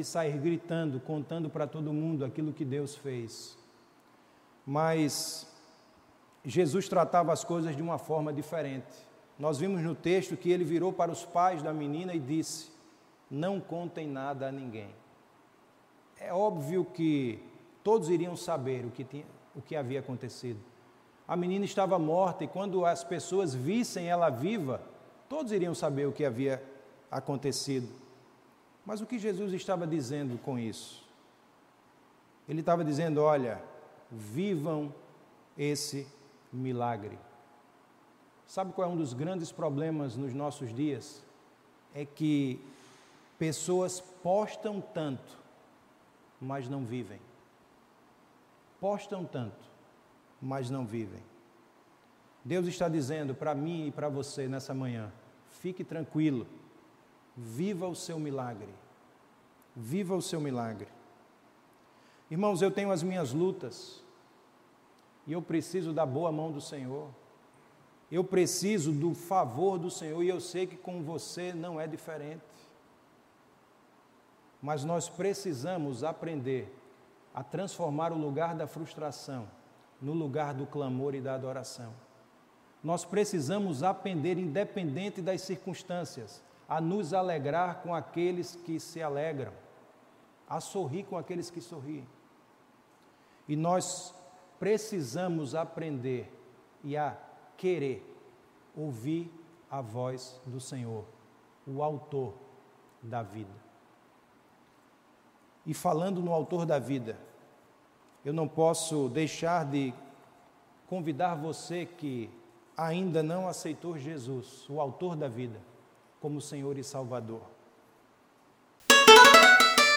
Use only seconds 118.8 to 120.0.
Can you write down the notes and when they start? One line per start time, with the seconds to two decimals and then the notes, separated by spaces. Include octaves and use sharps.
118.90 C#5
119.08 A4
119.16 B4
119.24 C#5
119.34 E5
119.43 F#5
119.60 E5
119.78 D5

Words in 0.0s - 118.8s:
sair gritando, contando para todo mundo aquilo que Deus fez. Mas Jesus tratava as coisas de uma forma diferente. nós vimos no texto que ele virou para os pais da menina e disse: Não contem nada a ninguém. É óbvio que todos iriam saber o que, tinha, o que havia acontecido. A menina estava morta e quando as pessoas vissem ela viva, todos iriam saber o que havia acontecido. Mas o que Jesus estava dizendo com isso? Ele estava dizendo: olha, vivam esse milagre. Sabe qual é um dos grandes problemas nos nossos dias? É que pessoas postam tanto, mas não vivem. Postam tanto, mas não vivem. Deus está dizendo para mim e para você nessa manhã: fique tranquilo, viva o seu milagre. Viva o seu milagre. Irmãos, eu tenho as minhas lutas e eu preciso da boa mão do Senhor. Eu preciso do favor do Senhor e eu sei que com você não é diferente. Mas nós precisamos aprender a transformar o lugar da frustração no lugar do clamor e da adoração. Nós precisamos aprender, independente das circunstâncias, a nos alegrar com aqueles que se alegram, a sorrir com aqueles que sorriem. E nós precisamos aprender e a querer ouvir a voz do Senhor, o Autor da vida. E falando no Autor da vida, eu não posso deixar de convidar você que ainda não aceitou Jesus, o Autor da vida, como Senhor e Salvador.